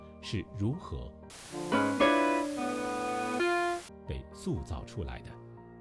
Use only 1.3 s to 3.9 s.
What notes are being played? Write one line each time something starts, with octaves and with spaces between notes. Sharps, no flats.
D3 F3
G#2 C#4 B4
D4 E4 F4 B4 C#5
A2 B3
F4